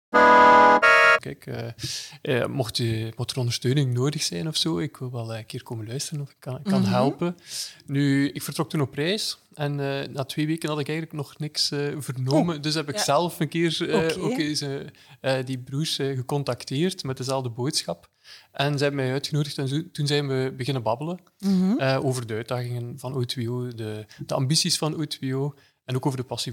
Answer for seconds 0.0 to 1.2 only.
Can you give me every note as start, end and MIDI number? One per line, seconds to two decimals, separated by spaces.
0.14 0.77 56
0.14 0.77 59
0.14 0.77 62
0.14 0.77 64
0.14 0.77 68
0.83 1.15 70
0.83 1.15 73
0.83 1.15 75
0.83 1.15 76
0.83 1.15 89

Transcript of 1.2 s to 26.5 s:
kijk, mocht, je, mocht er ondersteuning nodig zijn of zo, ik wil wel een keer komen luisteren of ik kan, kan mm -hmm. helpen. Nu, ik vertrok toen op reis. En na twee weken had ik eigenlijk nog niks vernomen. Oh. Dus heb ik ja. zelf een keer okay ook die broers gecontacteerd met dezelfde boodschap. En ze hebben mij uitgenodigd en zo, toen zijn we beginnen babbelen mm -hmm. uh, over de uitdagingen van O2O, de, de ambities van O2O en ook over de passie